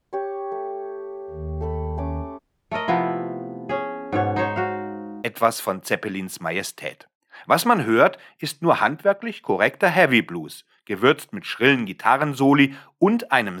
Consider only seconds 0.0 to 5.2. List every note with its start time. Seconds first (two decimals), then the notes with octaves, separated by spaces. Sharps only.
0.13 G4 C#5
0.52 A3
1.30 D#2 D#3
1.61 A3 A4 B5
1.97 A3 C#4 D6
2.71 A3 A4 A#4 D#5
2.88 C3 F3 B3 E4
3.69 C#4 G#4
4.13 G#2 B2 C#5
4.36 D#4 C5 C#5
4.56 F#4 F5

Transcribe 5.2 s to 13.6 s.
etwas von Zeppelins Majestät. Was man hört, ist nur handwerklich korrekter Heavy Blues, gewürzt mit schrillen Gitarrensoli und einem